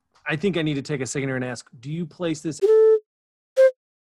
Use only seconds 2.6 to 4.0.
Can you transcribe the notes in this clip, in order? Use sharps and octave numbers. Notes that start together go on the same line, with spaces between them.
G4
A4
C5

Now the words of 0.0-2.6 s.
I think I need to take a second here and ask: Do you place this